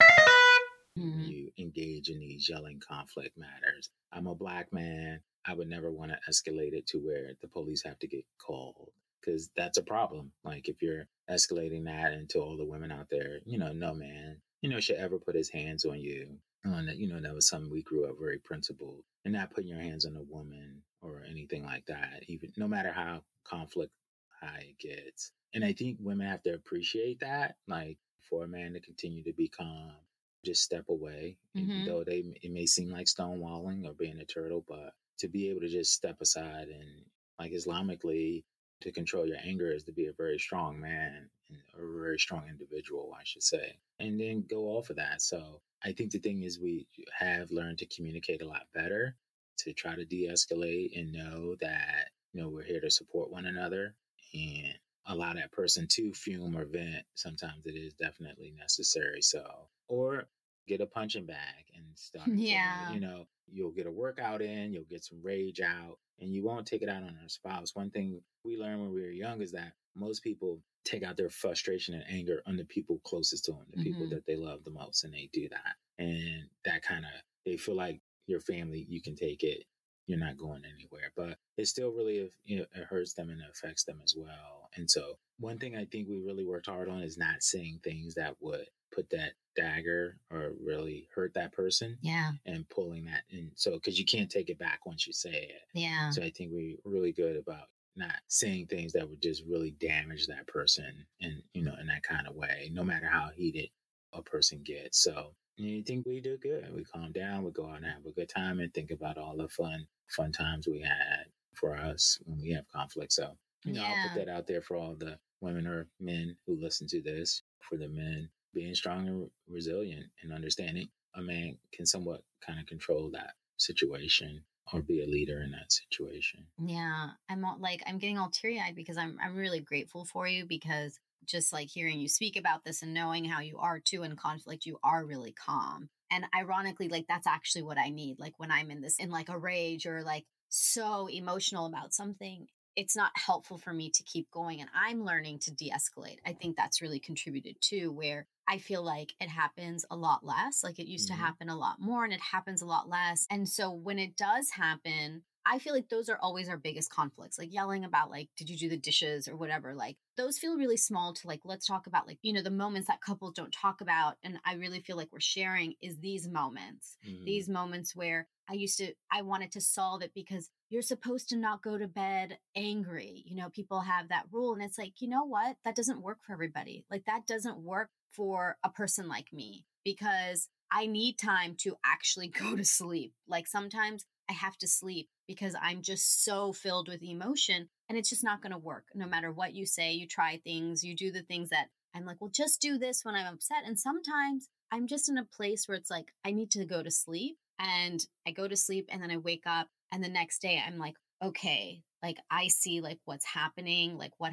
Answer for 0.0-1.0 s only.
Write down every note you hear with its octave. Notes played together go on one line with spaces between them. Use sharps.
E5
F5
D#5
B4